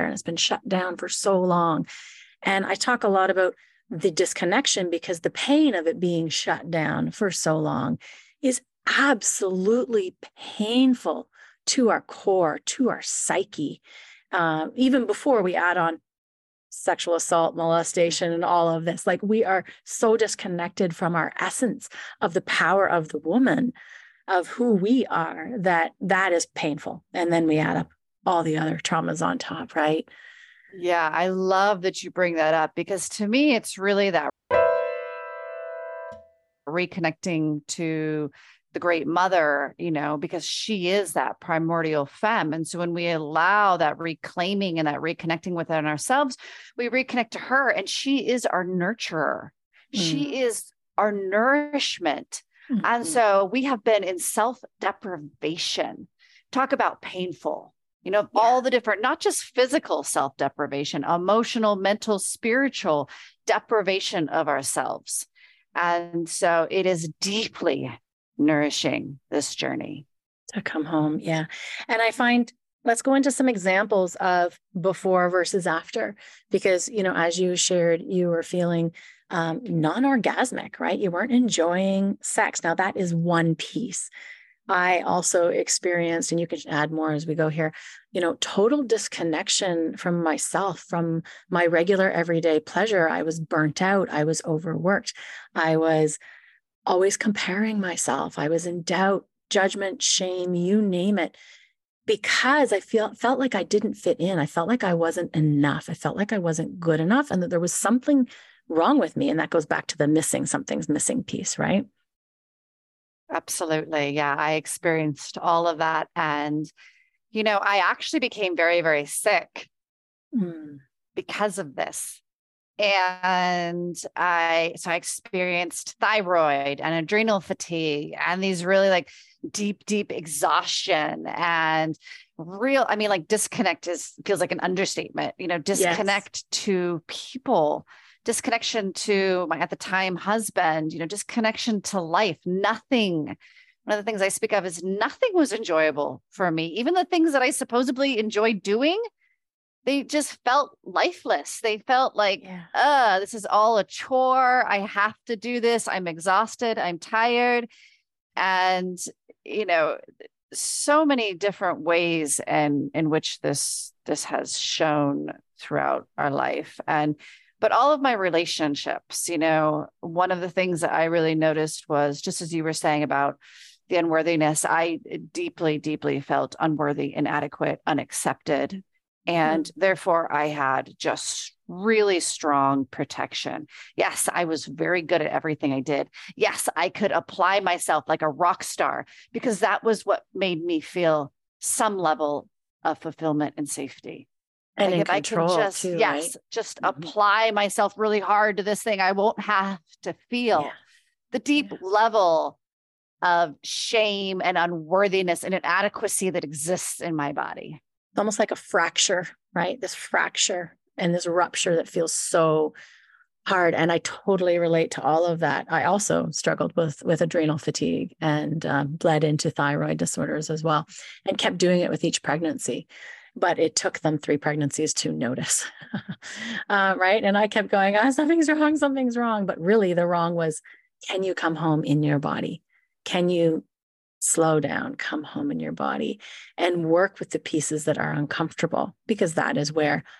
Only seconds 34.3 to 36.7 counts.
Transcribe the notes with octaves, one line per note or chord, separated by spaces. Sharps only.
B4 C5 D5 E5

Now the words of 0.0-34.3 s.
and it's been shut down for so long. And I talk a lot about the disconnection because the pain of it being shut down for so long is absolutely painful to our core, to our psyche, uh, even before we add on sexual assault, molestation, and all of this. Like we are so disconnected from our essence of the power of the woman, of who we are, that that is painful. And then we add up all the other traumas on top, right? Yeah, I love that you bring that up because to me, it's really that